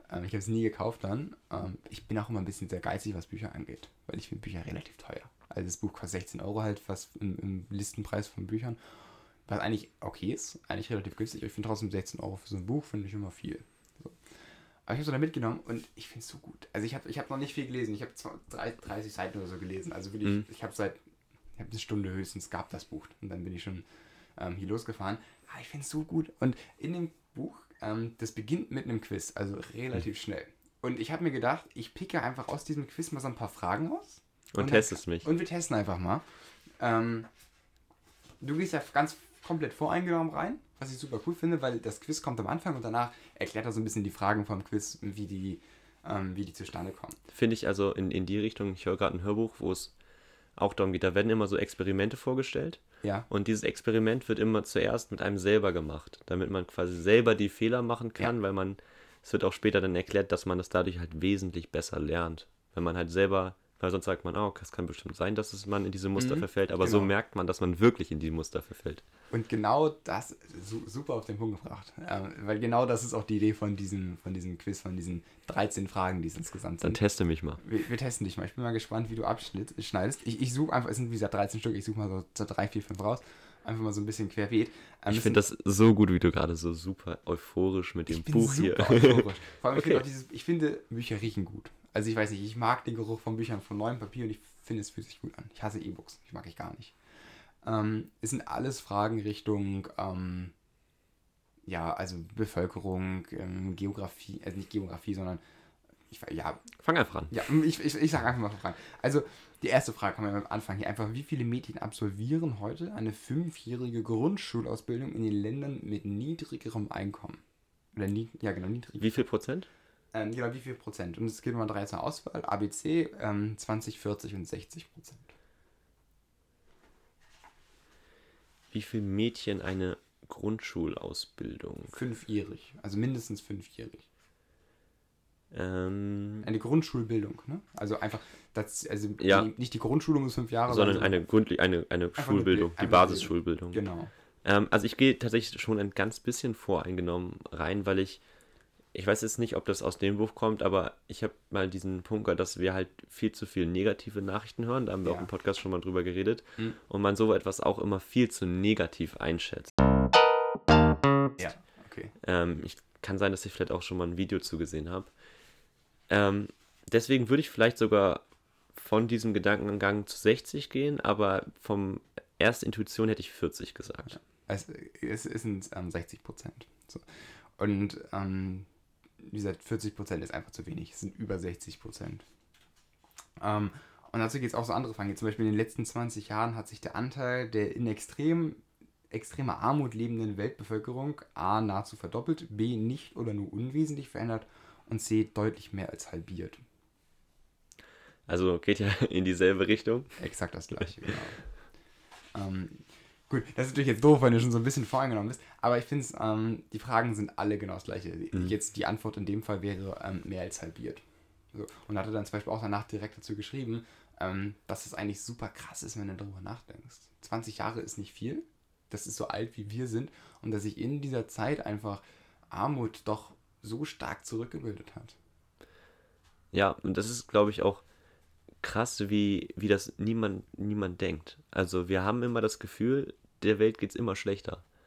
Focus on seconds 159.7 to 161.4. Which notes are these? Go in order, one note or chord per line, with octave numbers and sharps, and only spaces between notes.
C2
A#4 B4 D#5 F#5 A5
D#2 A#3 F5 A5
C#3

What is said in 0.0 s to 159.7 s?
Ähm, ich habe es nie gekauft dann. Ähm, ich bin auch immer ein bisschen sehr geizig, was Bücher angeht, weil ich finde Bücher relativ teuer. Also das Buch kostet 16 Euro halt, was im, im Listenpreis von Büchern, was eigentlich okay ist, eigentlich relativ günstig. Aber ich finde trotzdem 16 Euro für so ein Buch, finde ich immer viel. So. Aber ich habe es da mitgenommen und ich finde es so gut. Also ich habe ich hab noch nicht viel gelesen. Ich habe 30 Seiten oder so gelesen. Also wirklich, Mhm. ich habe seit ich habe eine Stunde höchstens gab das Buch. Und dann bin ich schon ähm, hier losgefahren. Ah, ich finde es so gut. Und in dem Buch, ähm, das beginnt mit einem Quiz, also relativ schnell. Und ich habe mir gedacht, ich picke einfach aus diesem Quiz mal so ein paar Fragen aus. Und dann- testest mich. Und wir testen einfach mal. Ähm, du gehst ja ganz komplett voreingenommen rein, was ich super cool finde, weil das Quiz kommt am Anfang und danach erklärt er so ein bisschen die Fragen vom Quiz, wie die, ähm, wie die zustande kommen. Finde ich also in, in die Richtung, ich höre gerade ein Hörbuch, wo es auch darum geht, da werden immer so Experimente vorgestellt. Ja. Und dieses Experiment wird immer zuerst mit einem selber gemacht, damit man quasi selber die Fehler machen kann, Ja. weil man, es wird auch später dann erklärt, dass man das dadurch halt wesentlich besser lernt. Wenn man halt selber, weil sonst sagt man, oh, es kann bestimmt sein, dass es man in diese Muster Mhm, verfällt, aber so genau. merkt man, dass man wirklich in die Muster verfällt. Und genau das, su super auf den Punkt gebracht. Ähm, weil genau das ist auch die Idee von diesem, von diesem Quiz, von diesen 13 Fragen, die es insgesamt Dann sind. teste mich mal. Wir, wir testen dich mal. Ich bin mal gespannt, wie du abschneidest. Ich, ich suche einfach, es sind wie gesagt 13 Stück, ich suche mal so, so 3, 4, 5 raus. Einfach mal so ein bisschen querbeet. Ähm, Ich finde das so gut, wie du gerade so super euphorisch mit dem Ich Buch super hier. euphorisch. Vor allem, ich, Okay. finde auch dieses, ich finde, Bücher riechen gut. Also ich weiß nicht, ich mag den Geruch von Büchern von neuem Papier und ich finde, es fühlt sich gut an. Ich hasse E-Books, ich mag ich gar nicht. Ähm, es sind alles Fragen Richtung, ähm, ja, also Bevölkerung, ähm, Geografie, also nicht Geografie, sondern, ich, ja, Fang einfach an. ja, ich, ich, ich sage einfach mal Fragen. Also, die erste Frage kommen wir am Anfang hier einfach. Wie viele Mädchen absolvieren heute eine fünfjährige Grundschulausbildung in den Ländern mit niedrigerem Einkommen? Oder nie, ja, genau, niedrig. Wie viel Prozent? Ähm, genau, wie viel Prozent? Und es gibt immer drei zur Auswahl. ABC, ähm, 20, 40 und 60 Prozent. Wie viel Mädchen eine Grundschulausbildung? Fünfjährig. Also mindestens fünfjährig. Ähm, Eine Grundschulbildung, ne? Also einfach, das, also Ja. die, nicht die Grundschulung ist fünf Jahre, sondern eine, Grund, eine, eine eine Schulbildung, Bild- die Basisschulbildung. Genau. Ähm, also ich gehe tatsächlich schon ein ganz bisschen voreingenommen rein, weil ich, ich weiß jetzt nicht, ob das aus dem Buch kommt, aber ich habe mal diesen Punkt gehört, dass wir halt viel zu viel negative Nachrichten hören. Da haben wir Ja. auch im Podcast schon mal drüber geredet. Hm. Und man so etwas auch immer viel zu negativ einschätzt.